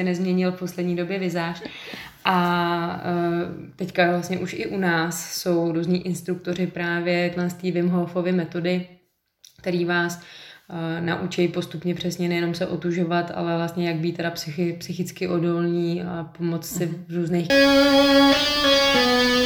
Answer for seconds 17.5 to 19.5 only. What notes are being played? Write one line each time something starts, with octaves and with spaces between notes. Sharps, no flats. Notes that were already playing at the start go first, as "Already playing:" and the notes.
Already playing: C#4
D4
C#4
B3